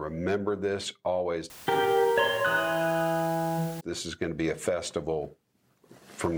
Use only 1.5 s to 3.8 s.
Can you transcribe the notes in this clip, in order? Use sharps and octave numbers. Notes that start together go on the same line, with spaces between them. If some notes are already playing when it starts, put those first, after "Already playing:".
G4 A#4
C#5 A#5 C6
E3 D#6 F#6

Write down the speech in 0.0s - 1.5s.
remember this always.